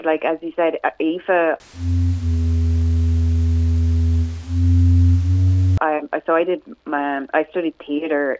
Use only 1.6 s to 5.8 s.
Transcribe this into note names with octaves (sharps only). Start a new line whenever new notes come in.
F2
E2
F2
F#2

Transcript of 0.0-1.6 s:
Like as you said, uh, Aoife.